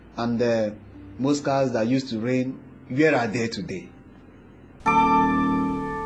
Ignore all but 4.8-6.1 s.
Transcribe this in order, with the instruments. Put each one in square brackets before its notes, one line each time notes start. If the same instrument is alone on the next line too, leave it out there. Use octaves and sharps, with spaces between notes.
[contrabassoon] D#1 [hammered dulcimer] A4 D6